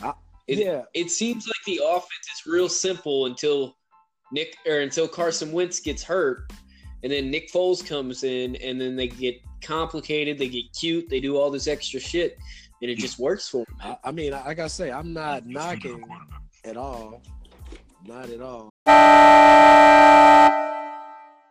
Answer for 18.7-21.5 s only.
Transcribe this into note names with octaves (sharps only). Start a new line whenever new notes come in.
D4 D#5 E5 G5